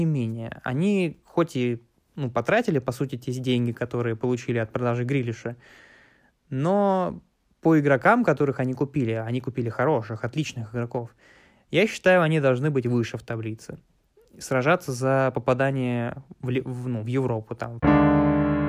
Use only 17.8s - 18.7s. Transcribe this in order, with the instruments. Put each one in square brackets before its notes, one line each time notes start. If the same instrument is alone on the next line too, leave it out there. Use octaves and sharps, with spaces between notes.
[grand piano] D#2 D3 G#3 D4